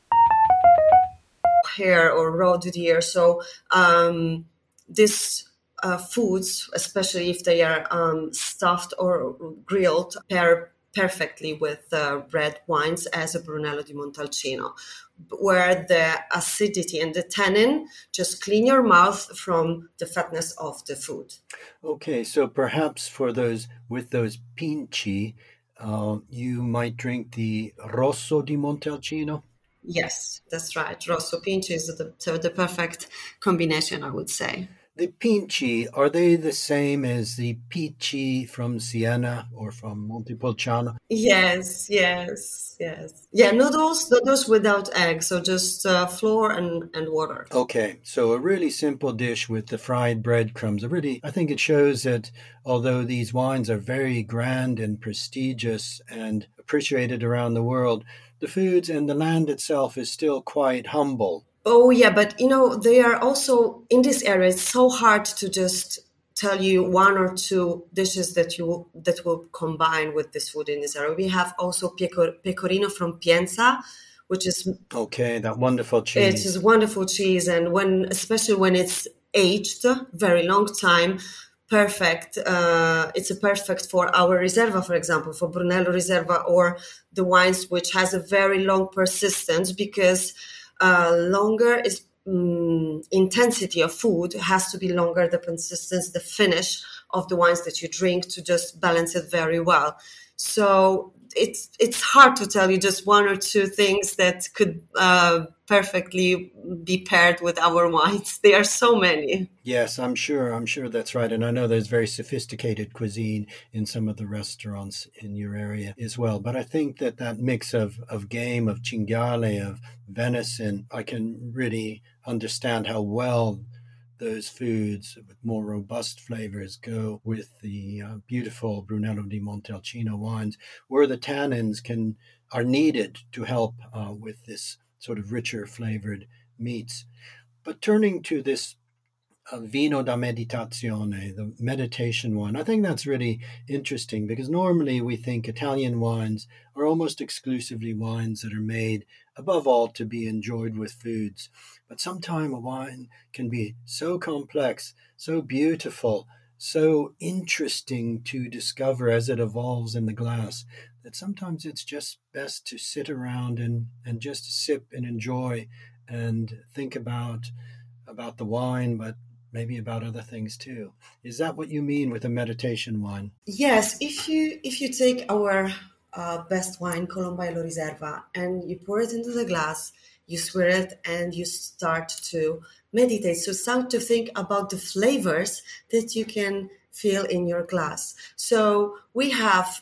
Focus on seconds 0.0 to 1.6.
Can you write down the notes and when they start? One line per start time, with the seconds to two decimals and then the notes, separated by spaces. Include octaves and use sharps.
0.12 A#5
0.31 A5
0.50 F#5
0.64 F5
0.78 D#5
0.92 F#5
1.45 F5